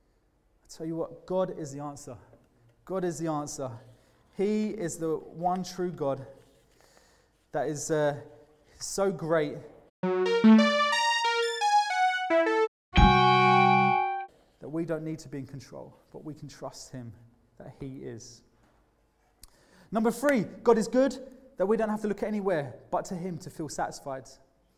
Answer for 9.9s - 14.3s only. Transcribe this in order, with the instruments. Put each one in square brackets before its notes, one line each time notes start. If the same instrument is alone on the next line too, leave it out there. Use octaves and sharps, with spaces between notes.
[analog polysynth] F#3
A#4
A3
D5
A#5
A#4
A6
G#5
F#5
E4
A4
[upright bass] C3 G3 [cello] F#4 [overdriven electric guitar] G5 [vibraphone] G#5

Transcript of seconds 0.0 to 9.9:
I tell you what, God is the answer. God is the answer. He is the one true God that is uh, so great